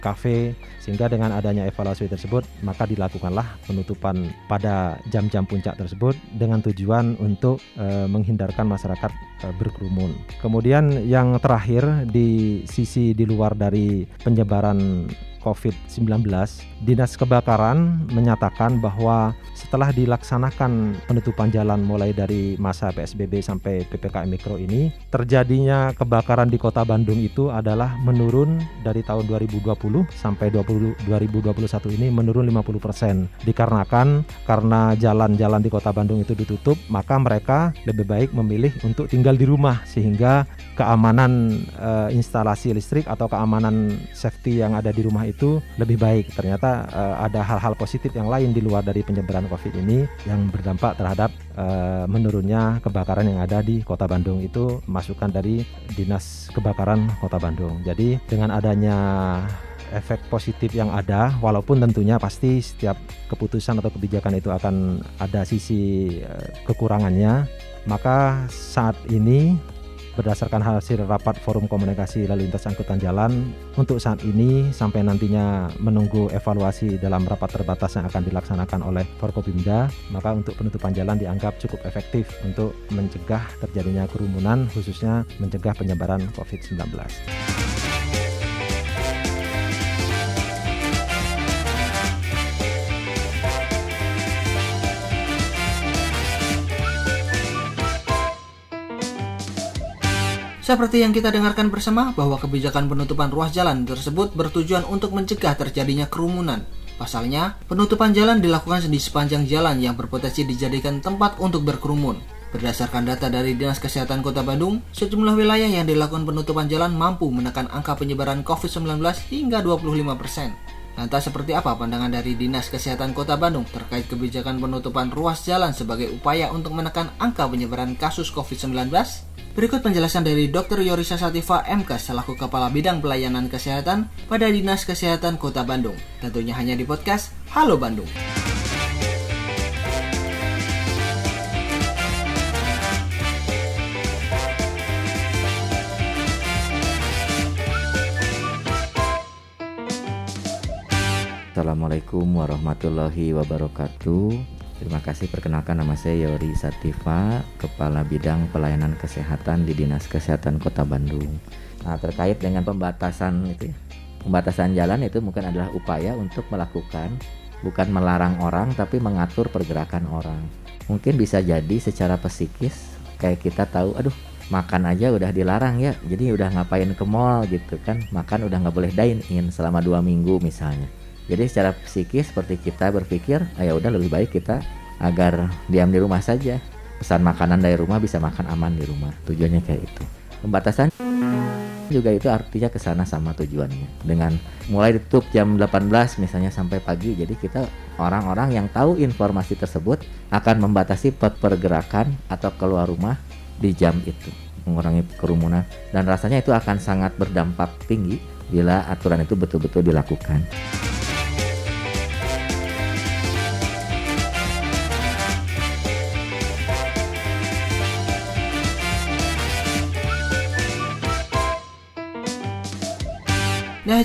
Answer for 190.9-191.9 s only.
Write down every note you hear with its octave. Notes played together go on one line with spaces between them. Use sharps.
B3
B3
B2
G#3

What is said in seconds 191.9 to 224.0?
juga itu artinya ke sana sama tujuannya. Dengan mulai ditutup jam 18 misalnya sampai pagi. Jadi kita orang-orang yang tahu informasi tersebut akan membatasi pergerakan atau keluar rumah di jam itu. Mengurangi kerumunan dan rasanya itu akan sangat berdampak tinggi bila aturan itu betul-betul dilakukan. Nah